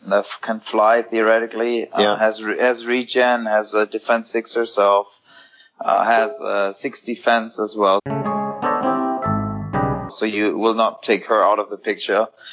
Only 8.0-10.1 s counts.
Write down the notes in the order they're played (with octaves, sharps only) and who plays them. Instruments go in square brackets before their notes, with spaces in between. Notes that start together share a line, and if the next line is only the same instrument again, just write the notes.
[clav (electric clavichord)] C#3 A3
G#3 G#4 C#5
B3 D4 A4 C5 C#5 D#5
C4 E4 G4
G#1 A4 E5
B1 C#3 G3 G4 B4 D#5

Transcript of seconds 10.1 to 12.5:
So you will not take her out of the picture.